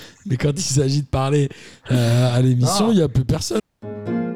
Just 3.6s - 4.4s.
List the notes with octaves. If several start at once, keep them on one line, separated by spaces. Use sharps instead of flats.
G#2 G#3
F3 A#3 F4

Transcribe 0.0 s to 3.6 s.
mais quand il s'agit de parler euh, à l'émission, il n'y a plus personne.